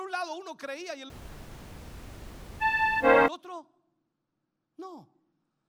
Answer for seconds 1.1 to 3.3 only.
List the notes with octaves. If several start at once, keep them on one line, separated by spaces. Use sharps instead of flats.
A5
D#3 A#3 C#4 C5